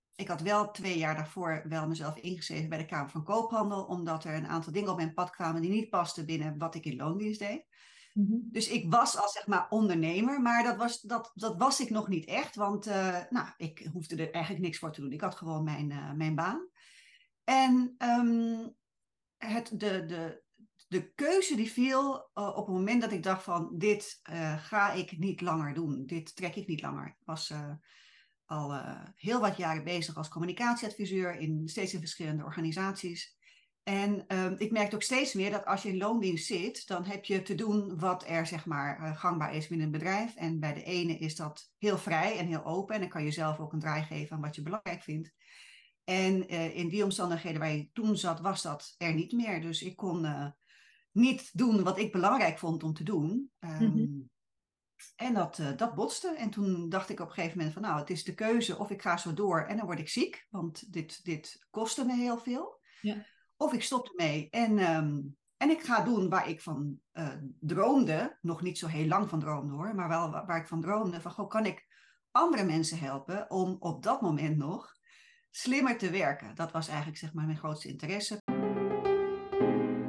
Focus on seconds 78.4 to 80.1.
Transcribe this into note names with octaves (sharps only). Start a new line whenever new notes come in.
C3 G3 C4 G4
G#4
G4
G#4
G4
G4
B2 G#3 C4 D#4 G#4